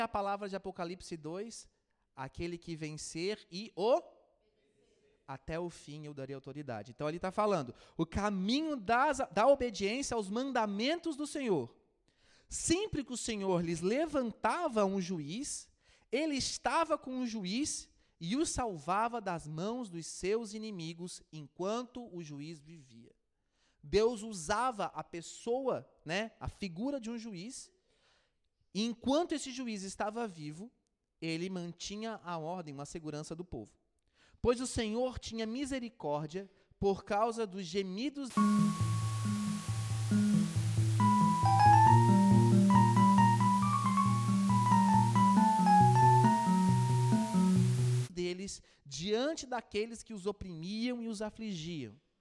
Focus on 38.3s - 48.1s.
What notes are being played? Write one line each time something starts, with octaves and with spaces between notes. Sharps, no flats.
G#3 C#6
E3
A2
A2
G#3
E3
A2
A2
G#3
E3
A2
A2
G#3 B5
E3
A2 G5
G#5
A2
A5
A#2 A#5
G3
A#2
G3
B5
A#2 A#5
G3 B5
A#2 A#5
G3 B5
A#2 D6
C#6
G3 C6
C#6
A#2
G3
A#2 B5
B5
G3 A#5
A5
A#2 A#5
G3 B5
A3 A5
F#3
G#5
B2
A5
B2
A3 A#5
F#3
B2
B2
A3
F#3
B2
B2